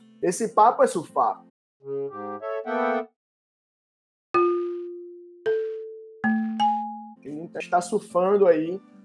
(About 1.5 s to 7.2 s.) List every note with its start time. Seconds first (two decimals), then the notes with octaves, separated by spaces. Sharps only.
1.83 C#3
2.10 G#2 G4
2.42 A4 C#5 E5
2.66 A#3 B3 A4 E5 F#5 G5
4.34 F4
5.46 A4
6.24 A3
6.60 G#5